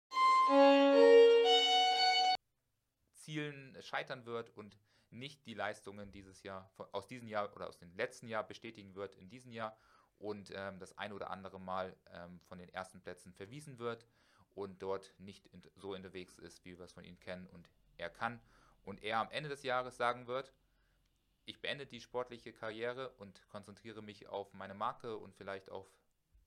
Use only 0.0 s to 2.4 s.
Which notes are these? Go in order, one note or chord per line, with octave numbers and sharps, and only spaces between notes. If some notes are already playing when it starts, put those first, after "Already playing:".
C6
C#4
A#4
F#5
F#5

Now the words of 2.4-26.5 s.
Zielen scheitern wird und nicht die Leistungen dieses Jahr, aus diesem Jahr oder aus dem letzten Jahr bestätigen wird in diesem Jahr und ähm, das ein oder andere Mal ähm, von den ersten Plätzen verwiesen wird und dort nicht in, so unterwegs ist, wie wir es von ihm kennen und er kann. Und er am Ende des Jahres sagen wird, ich beende die sportliche Karriere und konzentriere mich auf meine Marke und vielleicht auf